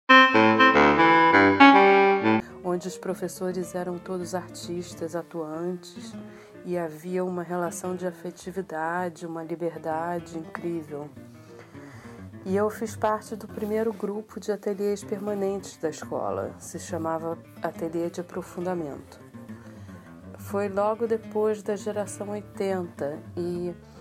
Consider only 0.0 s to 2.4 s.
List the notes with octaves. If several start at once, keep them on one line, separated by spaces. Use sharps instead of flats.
C4
A2
C4
D2
E3
G2
C#4
G3
A2